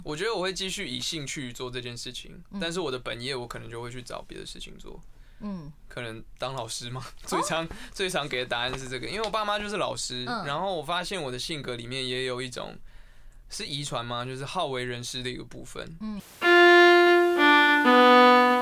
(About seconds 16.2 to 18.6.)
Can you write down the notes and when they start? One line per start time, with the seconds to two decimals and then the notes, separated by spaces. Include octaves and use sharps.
16.42 F4
17.37 D4
17.84 B3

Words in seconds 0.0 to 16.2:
我觉得我会继续以兴趣做这件事情，但是我的本业我可能就会去找别的事情做。嗯，可能当老师嘛，最常、最常给的答案是这个，因为我爸妈就是老师，嗯。然后我发现我的性格里面也有一种是遗传吗？就是好为人师的一个部分，嗯。